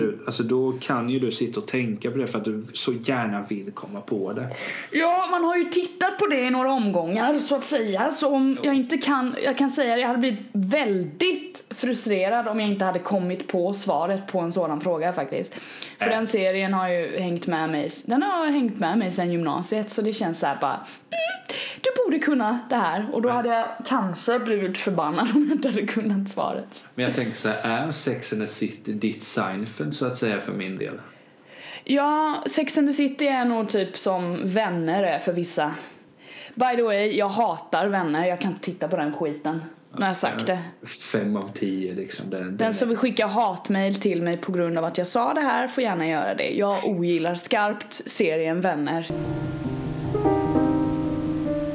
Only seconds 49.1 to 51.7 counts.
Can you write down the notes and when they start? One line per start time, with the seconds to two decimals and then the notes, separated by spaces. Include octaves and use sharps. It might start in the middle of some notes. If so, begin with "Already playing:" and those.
Already playing: D2 D#3 D4 F4
49.24 C2
49.44 C2
49.64 C3
49.84 D#3
50.04 C2
50.14 G#4
50.24 G2 D#4 G4
50.45 D#3
50.55 C4 D#4
50.65 G2
50.85 D#3
51.05 G2
51.25 D#3
51.45 D#3 D4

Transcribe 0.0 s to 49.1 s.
du, alltså då kan ju du sitta och tänka på det för att du så gärna vill komma på det. Ja, man har ju tittat på det i några omgångar så att säga. Så om jag inte kan, jag kan säga att jag hade blivit väldigt frustrerad om jag inte hade kommit på svaret på en sådan fråga faktiskt. För den serien har ju hängt med mig, den har hängt med mig sedan gymnasiet så det känns så här bara mm, du borde kunna det här och då hade jag kanske blivit förbannad om jag inte hade kunnat svaret. Men jag tänker så här, är Sex and the City ditt Seinfeld så att säga för min del? Ja, Sex and the City är nog typ som vänner är för vissa. By the way, jag hatar vänner. Jag kan inte titta på den skiten. Har jag sagt det. Fem av tio liksom. Den, den Den som vill skicka hatmail till mig på grund av att jag sa det här får gärna göra det. Jag ogillar skarpt serien Vänner.